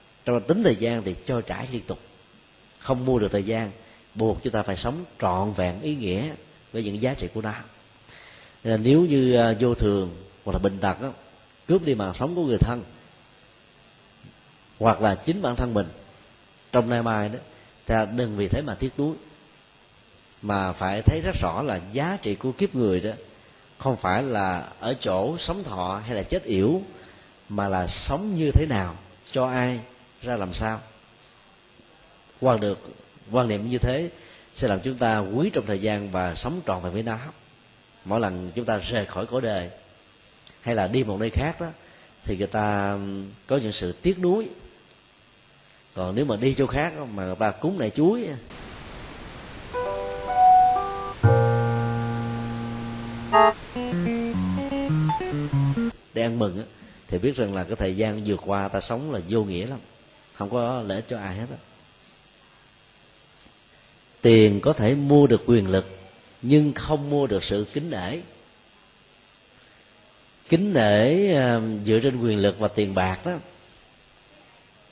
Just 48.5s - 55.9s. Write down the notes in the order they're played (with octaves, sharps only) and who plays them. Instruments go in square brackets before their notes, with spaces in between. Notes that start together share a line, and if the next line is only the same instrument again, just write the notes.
[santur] B4
G3
F#5
G4
[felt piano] A#2 A#3 C5
[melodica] A3 G#4 A#5
[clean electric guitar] B3
F3
A#3
F#2
C#4
C#4
D#3
A5
F#4
D3
C#3
A#3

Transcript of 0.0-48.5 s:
Trong tính thời gian thì trôi trải liên tục. Không mua được thời gian buộc chúng ta phải sống trọn vẹn ý nghĩa với những giá trị của nó. Nên nếu như ờ, vô thường hoặc là bệnh tật đó, cướp đi mạng sống của người thân hoặc là chính bản thân mình trong nay mai đó ta đừng vì thế mà tiếc nuối mà phải thấy rất rõ là giá trị của kiếp người đó không phải là ở chỗ sống thọ hay là chết yểu, mà là sống như thế nào, cho ai, ra làm sao. Quan được, quan niệm như thế sẽ làm chúng ta quý trong thời gian và sống trọn vẹn với nó. Mỗi lần chúng ta rời khỏi cõi đời, hay là đi một nơi khác đó, thì người ta có những sự tiếc nuối. Còn nếu mà đi chỗ khác mà người ta cúng này chuối